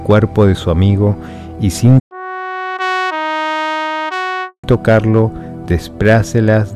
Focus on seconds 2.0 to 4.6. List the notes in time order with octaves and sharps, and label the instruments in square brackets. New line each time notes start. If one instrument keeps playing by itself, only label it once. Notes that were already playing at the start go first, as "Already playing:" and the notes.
[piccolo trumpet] F#4
F#4
D#4
F#4